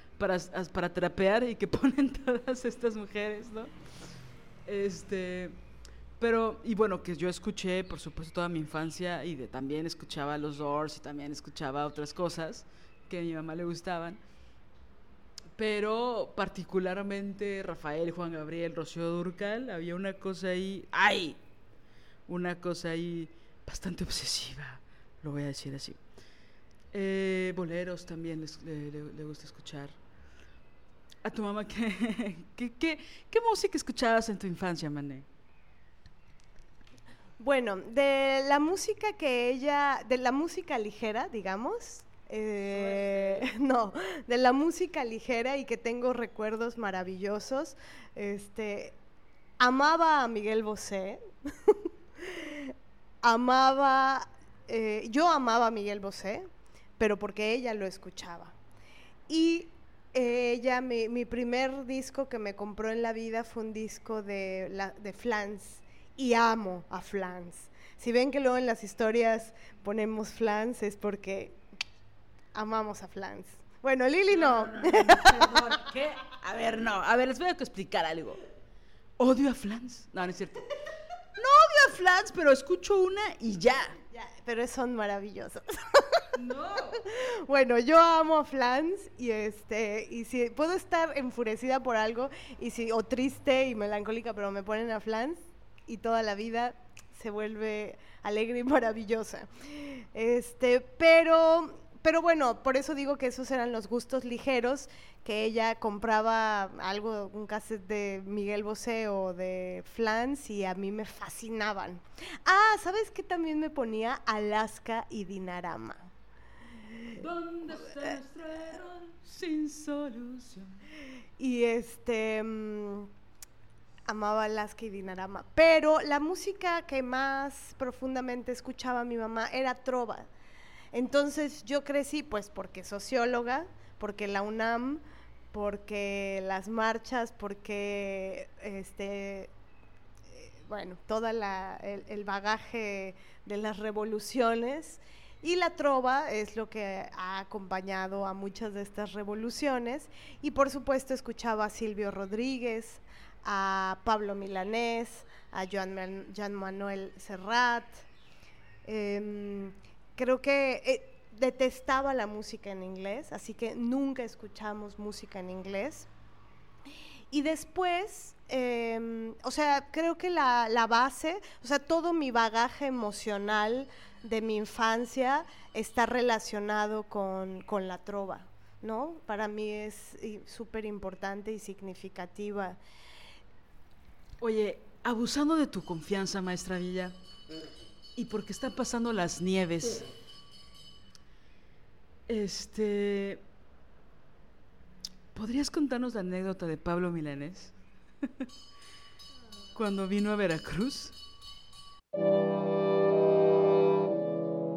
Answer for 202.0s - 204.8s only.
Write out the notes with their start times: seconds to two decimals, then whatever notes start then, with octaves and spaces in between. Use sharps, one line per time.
202.14 G2 E3 G3 D5
202.63 D5
203.12 D#5
203.59 D5
204.07 C#3 E3 G#3 B3 D5